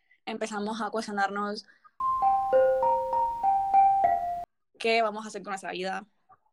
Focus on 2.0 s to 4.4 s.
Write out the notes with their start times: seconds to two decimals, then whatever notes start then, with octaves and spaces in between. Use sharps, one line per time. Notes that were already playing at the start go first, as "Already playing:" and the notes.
Already playing: C6
2.22 G5
2.53 C5
2.83 A#5
3.13 A#5
3.43 G5
3.74 G5
4.04 F5